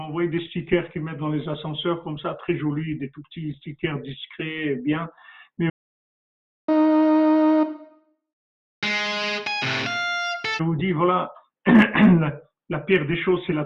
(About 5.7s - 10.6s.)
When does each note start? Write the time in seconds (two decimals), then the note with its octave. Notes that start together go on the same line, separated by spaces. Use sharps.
6.68 D#4
8.84 G#3
9.47 G#5
9.63 A2 C3
9.86 F5
10.45 A4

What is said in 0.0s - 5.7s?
m'a envoyé des stickers qu'ils mettent dans les ascenseurs comme ça, très jolis, des tout petits stickers discrets, bien. Mais